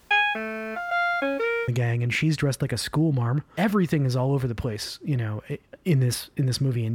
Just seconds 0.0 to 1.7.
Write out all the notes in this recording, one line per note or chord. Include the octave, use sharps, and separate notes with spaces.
G#5
A3
F5
F5
C#4
A#4